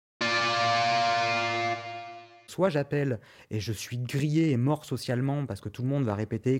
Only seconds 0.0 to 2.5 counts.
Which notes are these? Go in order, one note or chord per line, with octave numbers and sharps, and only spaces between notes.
F4 D5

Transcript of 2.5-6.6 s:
soit j'appelle et je suis grillé et mort socialement parce que tout le monde va répéter